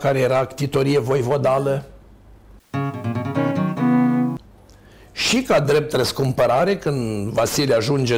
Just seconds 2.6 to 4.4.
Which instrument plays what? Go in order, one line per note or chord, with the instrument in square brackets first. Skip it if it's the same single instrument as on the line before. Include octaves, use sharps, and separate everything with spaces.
[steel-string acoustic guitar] C#3
B2
A#2
B2
C#3
[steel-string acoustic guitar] B2 D#3 [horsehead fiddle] C#4
[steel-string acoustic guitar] D#3 F#3
[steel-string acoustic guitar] C#3 E3 [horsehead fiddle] B3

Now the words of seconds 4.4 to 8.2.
și ca drept răscumpărare, când Vasile ajunge